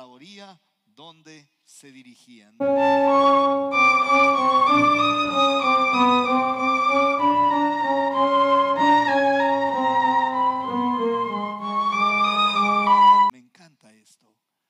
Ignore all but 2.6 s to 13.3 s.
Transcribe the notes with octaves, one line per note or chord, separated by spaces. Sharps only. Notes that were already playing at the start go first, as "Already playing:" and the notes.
Already playing: C#4
A5
C#6
C4 D6
C#4 D6
C4 C#6
D4 D6
D#6
C#4 D#6
C4 D6
B3 D#6
C4 D6
C4 D6
C#4
D4 B5
D4 A#5
C#4
C#4 C6
D4 A#5
C#4 G#5
A#5
C4 A#5
C4
B5
B3 C6
A#3
G#3
G#3 C#6
G#3 D6
D#6
G#3 D6
B5